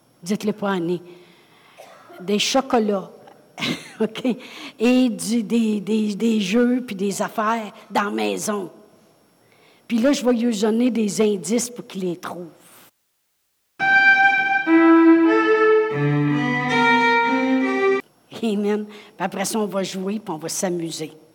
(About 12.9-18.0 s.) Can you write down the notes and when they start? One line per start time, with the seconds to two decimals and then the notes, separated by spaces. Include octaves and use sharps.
13.80 G5
14.66 E4
15.27 A4
15.91 D3
16.32 B3
16.69 A#4
17.25 C4
17.65 G4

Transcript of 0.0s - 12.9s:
dites-le pas Annie, des chocolats, OK, et du, des, des, des, jeux puis des affaires dans la maison. Puis là, je vais lui donner des indices pour qu'il les trouve.